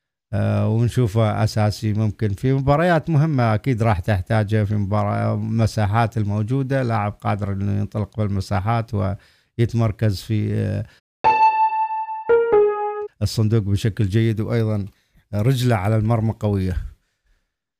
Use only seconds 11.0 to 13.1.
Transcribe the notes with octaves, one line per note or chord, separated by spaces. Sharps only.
A5
A#4
G#4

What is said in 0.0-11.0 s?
آه ونشوفه أساسي ممكن في مباريات مهمة أكيد راح تحتاجه في مباراة مساحات الموجودة. لاعب قادر إنه ينطلق بالمساحات يتمركز في آه،